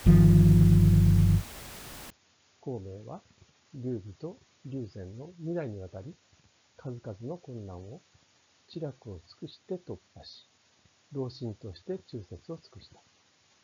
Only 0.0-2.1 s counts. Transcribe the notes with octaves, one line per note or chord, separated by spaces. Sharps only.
G1 D#3 F3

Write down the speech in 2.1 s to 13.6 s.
孔明は劉備と劉禅の未来にわたり、数々の困難を知略を尽くして突破し、老臣として忠説を尽くした。